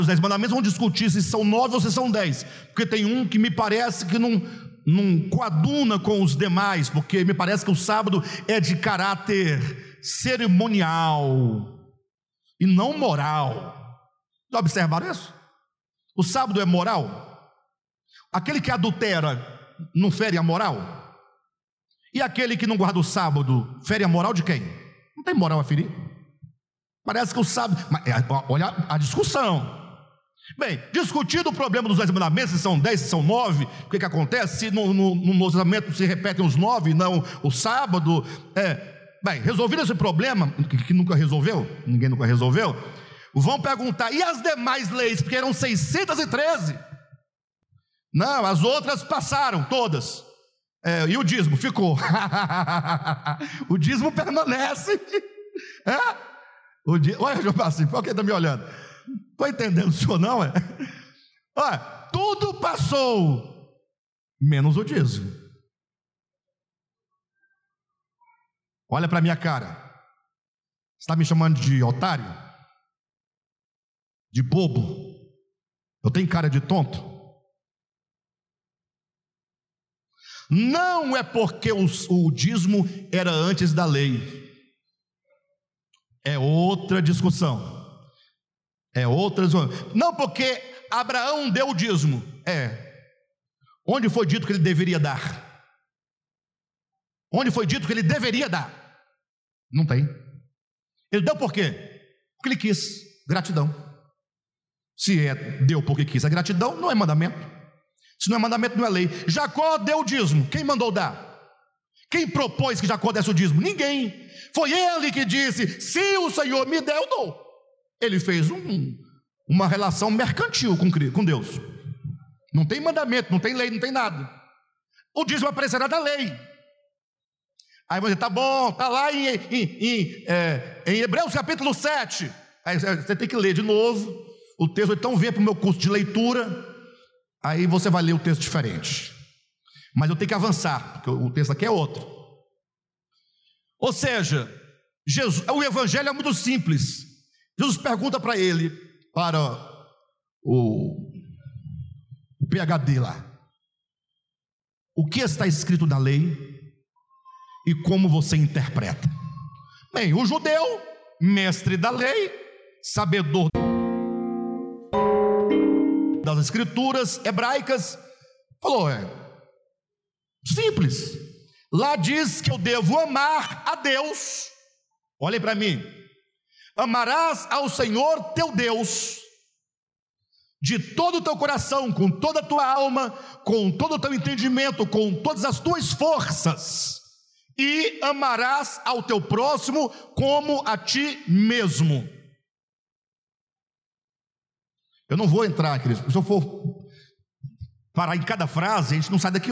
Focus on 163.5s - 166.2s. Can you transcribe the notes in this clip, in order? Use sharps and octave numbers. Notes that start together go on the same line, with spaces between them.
F3 A#3 C4
G3 G#3 C#5 G5 B5
C#4 D#4 A#4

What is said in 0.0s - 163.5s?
os dez mandamentos, vão discutir se são nove ou se são dez. Porque tem um que me parece que não, não coaduna com os demais, porque me parece que o sábado é de caráter cerimonial e não moral. Já observaram isso? O sábado é moral? Aquele que adultera não fere a moral? E aquele que não guarda o sábado, fere a moral de quem? Não tem moral a ferir. Parece que o sábado. É, olha a discussão. Bem, discutido o problema dos dez mandamentos, se são dez, se são nove, o que, que acontece? Se no, no, no se repetem os nove, não o sábado. É, bem, resolvido esse problema, que, nunca resolveu, ninguém nunca resolveu, vão perguntar, e as demais leis, porque eram 613? Não, as outras passaram, todas. É, e o dízimo ficou. o dízimo permanece. É? O di... Olha, João Passinho, por que está me olhando? Estou entendendo o senhor, não é? Olha, tudo passou, menos o dízimo. Olha para minha cara. Está me chamando de otário? De bobo? Eu tenho cara de tonto? Não é porque o, o dízimo era antes da lei. É outra discussão. É outra discussão. Não porque Abraão deu o dízimo. É. Onde foi dito que ele deveria dar? Onde foi dito que ele deveria dar? Não tem. Ele deu por quê? Porque ele quis. Gratidão. Se é deu porque quis a gratidão, não é mandamento. Se não é mandamento, não é lei. Jacó deu o dízimo. Quem mandou dar? Quem propôs que Jacó desse o dízimo? Ninguém. Foi ele que disse: se o Senhor me der, eu dou. Ele fez um, uma relação mercantil com, com Deus. Não tem mandamento, não tem lei, não tem nada. O dízimo aparecerá da lei. Aí você, tá bom, tá lá em, em, em, é, em Hebreus capítulo 7. Aí você tem que ler de novo o texto, então vem para o meu curso de leitura. Aí você vai ler o texto diferente. Mas eu tenho que avançar, porque o texto aqui é outro. Ou seja, Jesus, o evangelho é muito simples. Jesus pergunta para ele, para o, o PhD lá, o que está escrito na lei e como você interpreta. Bem, o judeu, mestre da lei, sabedor